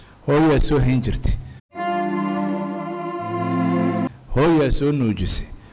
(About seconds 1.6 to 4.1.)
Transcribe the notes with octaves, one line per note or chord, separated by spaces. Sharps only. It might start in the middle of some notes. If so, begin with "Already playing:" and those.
E3 G3 D4 F4
F4
F4
A2 F3 C4